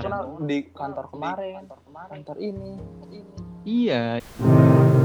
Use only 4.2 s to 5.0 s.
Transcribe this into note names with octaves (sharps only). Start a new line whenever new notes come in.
A2 C3 D#3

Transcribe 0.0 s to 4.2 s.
kenal di kantor kemarin. kantor ini. Iya,